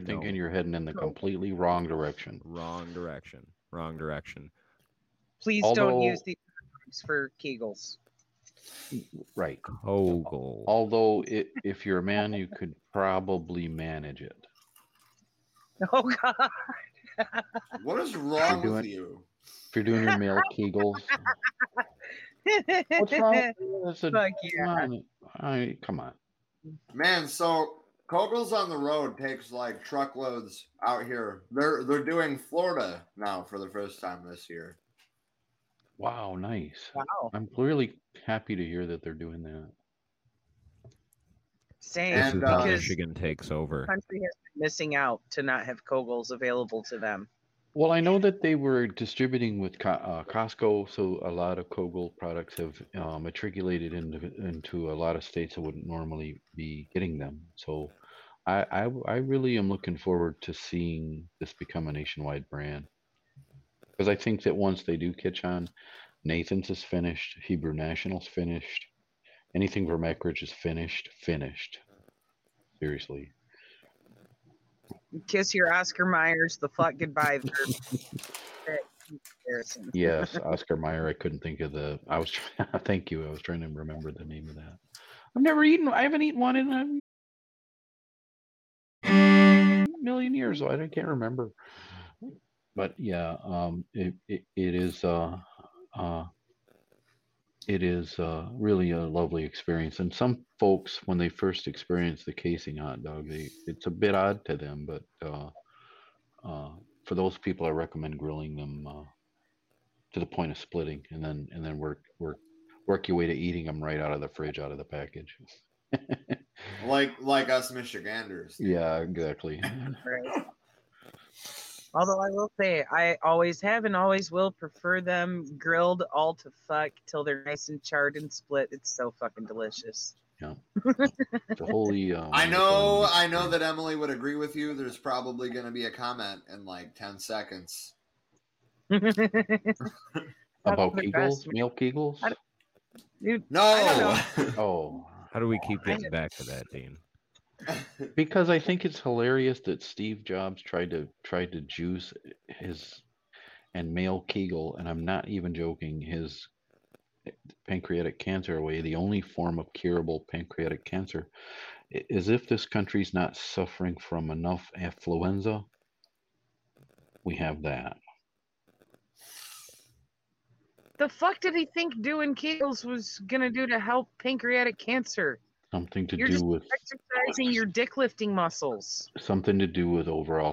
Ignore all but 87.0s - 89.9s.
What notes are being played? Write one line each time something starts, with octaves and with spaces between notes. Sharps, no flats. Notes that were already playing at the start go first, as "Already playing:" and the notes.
G3 D4